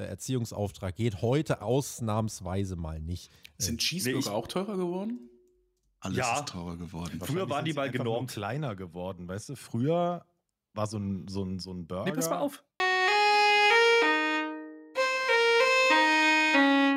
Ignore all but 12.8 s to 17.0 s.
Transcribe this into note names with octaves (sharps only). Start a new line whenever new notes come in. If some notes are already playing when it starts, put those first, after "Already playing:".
Already playing: F#4
G#4
A#4
D#4
C5
A#4
C5
D#4
C#4